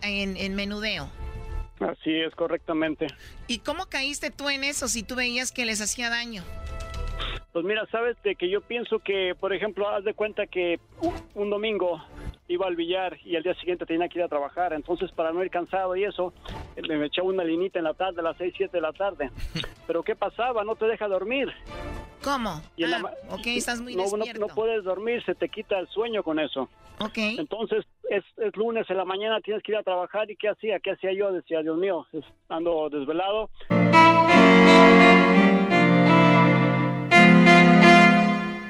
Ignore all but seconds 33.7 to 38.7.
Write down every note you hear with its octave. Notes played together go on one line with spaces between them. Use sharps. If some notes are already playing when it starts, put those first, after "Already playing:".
Already playing: A#2 F3 A3 D4
E4
F#3 A#3 C#4 E4 F4
E4
F4
G3 G4
C3 F3 A#3 D4 F4
E4
F3 G#3 B3 F4
F4
F4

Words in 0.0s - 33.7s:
en, en menudeo. Así es, correctamente. ¿Y cómo caíste tú en eso si tú veías que les hacía daño? Pues mira, sabes de que yo pienso que, por ejemplo, haz de cuenta que un domingo iba al billar y al día siguiente tenía que ir a trabajar. Entonces, para no ir cansado y eso, me echaba una linita en la tarde, a las 6, 7 de la tarde. Pero ¿qué pasaba? No te deja dormir. ¿Cómo? ah, ok, estás muy no, despierto. No, puedes dormir, se te quita el sueño con eso. Ok. Entonces, es, es, lunes en la mañana, tienes que ir a trabajar. ¿Y qué hacía? ¿Qué hacía yo? Decía, Dios mío, ando desvelado,